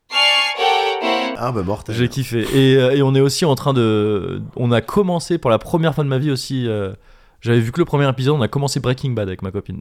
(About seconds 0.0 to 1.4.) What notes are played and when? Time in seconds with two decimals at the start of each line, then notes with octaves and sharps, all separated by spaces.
0.12 D5 G#5 A5 C#6 F6 C7
0.57 G4 A4 A#4 C#5 F#5 G5
1.01 A#3 C4 E4 C5 C#5 F#5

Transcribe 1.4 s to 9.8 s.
Ah bah mortel. J'ai kiffé. Et, euh, et on est aussi en train de, on a commencé pour la première fois de ma vie aussi. euh, J'avais vu que le premier épisode, on a commencé Breaking Bad avec ma copine.